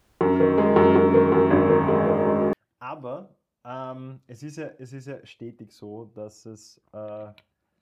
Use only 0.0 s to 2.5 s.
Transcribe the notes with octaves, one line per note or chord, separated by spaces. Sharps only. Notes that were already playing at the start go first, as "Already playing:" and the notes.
F#2
D#3
G#3
F#2
F#2
D#3
F#2
G#1
D#3
G#3
D#3
G#3